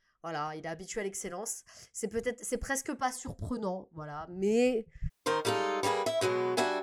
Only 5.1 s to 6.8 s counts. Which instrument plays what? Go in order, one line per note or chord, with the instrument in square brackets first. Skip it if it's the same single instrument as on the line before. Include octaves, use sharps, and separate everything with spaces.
[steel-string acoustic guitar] D#3 D#4 A#4 C5
G3 G#3 D#4 F4 A4
G3 A#3 B3 G#4 B4
E4 E5
B2 F#3 G#3 B3
G3 D4 F#4 E5 G#5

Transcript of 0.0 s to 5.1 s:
Voilà, il est habitué à l'excellence. C'est peut-être, c'est presque pas surprenant, voilà, mais,